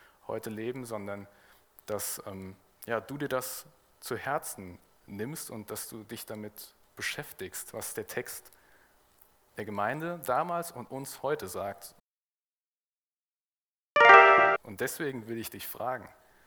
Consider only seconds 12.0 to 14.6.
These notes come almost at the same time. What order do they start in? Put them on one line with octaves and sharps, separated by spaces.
D5 A#4 F5 G4 E5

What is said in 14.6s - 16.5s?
Und deswegen will ich dich fragen,